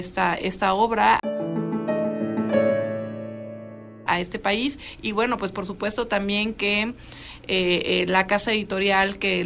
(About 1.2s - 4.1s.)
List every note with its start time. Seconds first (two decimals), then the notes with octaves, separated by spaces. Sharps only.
1.23 A3 D5
1.40 E3
1.56 A3
1.72 A3
1.88 A3 D#5
2.04 A3
2.20 A2
2.37 A3
2.49 D5
2.53 A2 C#5
2.69 A2